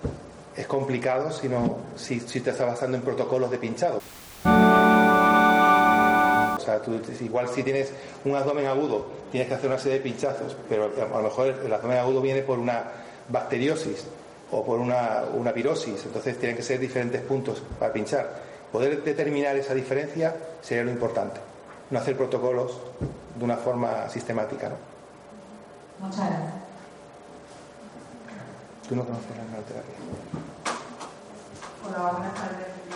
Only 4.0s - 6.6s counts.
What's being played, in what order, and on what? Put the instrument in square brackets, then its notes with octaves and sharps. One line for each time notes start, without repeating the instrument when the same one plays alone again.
[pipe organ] A2 G3 [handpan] F#3 A3 [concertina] D4 F#5 [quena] D6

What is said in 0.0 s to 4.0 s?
Es complicado si, si, te estás basando en protocolos de pinchado.